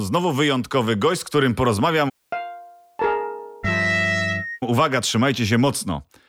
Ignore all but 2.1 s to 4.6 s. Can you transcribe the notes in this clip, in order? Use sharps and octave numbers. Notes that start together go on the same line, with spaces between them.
F5
G#4 A#4 A5
G2 F3 E5 A#6